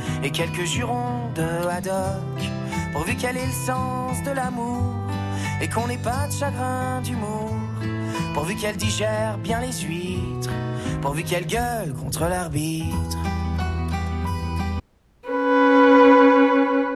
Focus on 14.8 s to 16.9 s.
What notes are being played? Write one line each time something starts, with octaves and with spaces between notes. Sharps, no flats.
C#4 B4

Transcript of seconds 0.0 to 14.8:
Et quelques jurons de haddock. Pourvu qu'elle ait le sens de l'amour et qu'on n'ait pas de chagrin d'humour. Pourvu qu'elle digère bien les huîtres, pourvu qu'elle gueule contre l'arbitre.